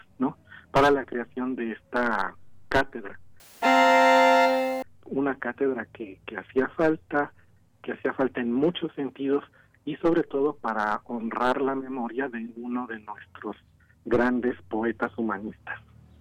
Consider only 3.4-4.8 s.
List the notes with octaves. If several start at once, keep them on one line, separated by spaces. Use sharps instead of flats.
C4 F5 A5 A#5